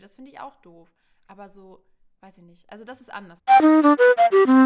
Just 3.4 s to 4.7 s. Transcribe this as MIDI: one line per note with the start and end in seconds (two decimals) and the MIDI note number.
3.48 3.60 79
3.62 3.83 63
3.83 3.93 62
3.98 4.12 71
4.17 4.26 77
4.32 4.44 67
4.47 4.63 60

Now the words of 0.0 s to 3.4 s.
Das finde ich auch doof. Aber so, weiß ich nicht. Also das ist anders.